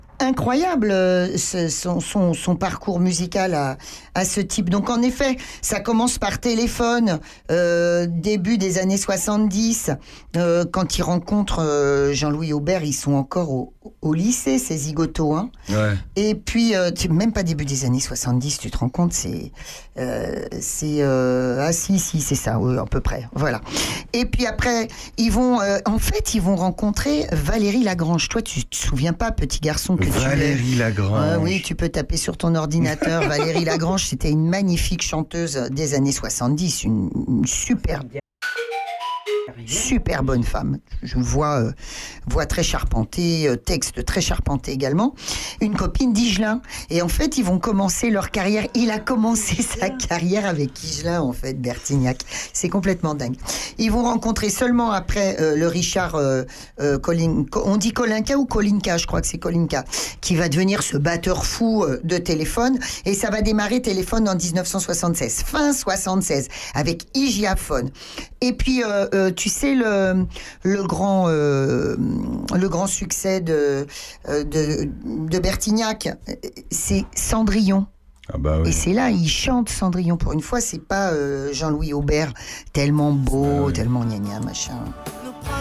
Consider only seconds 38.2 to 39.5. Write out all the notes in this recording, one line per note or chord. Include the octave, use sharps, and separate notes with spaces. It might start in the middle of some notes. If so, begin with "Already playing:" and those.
F#6
A#4
G5
F5
B5
G#4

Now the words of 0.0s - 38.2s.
incroyable euh, son, son, son parcours musical à, à ce type. Donc en effet, ça commence par téléphone, euh, début des années 70, euh, quand il rencontre Jean-Louis Aubert, ils sont encore au, au lycée, ces zigotos. Hein. Ouais. Et puis, même pas début des années 70, tu te rends compte, c'est... C'est ah si, si, c'est ça, oui, à peu près. Voilà. Et puis après, ils vont... en fait, ils vont rencontrer Valérie Lagrange. Toi, tu te souviens pas, petit garçon, que tu Valérie Lagrange. Ouais, oui, tu peux taper sur ton ordinateur. Valérie Lagrange, c'était une magnifique chanteuse des années 70, une, une super,